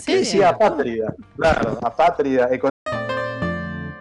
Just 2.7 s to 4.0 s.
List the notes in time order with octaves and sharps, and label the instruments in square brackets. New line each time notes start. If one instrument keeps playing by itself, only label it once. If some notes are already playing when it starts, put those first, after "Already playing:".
[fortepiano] D#5
[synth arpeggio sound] A#2 A3 C4 [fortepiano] D5
[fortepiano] C5
D5
[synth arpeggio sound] F2 D3 F3 A3 [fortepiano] D5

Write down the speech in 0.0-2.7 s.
¿En ¿qué? Decía decía? apátrida, claro, apátrida,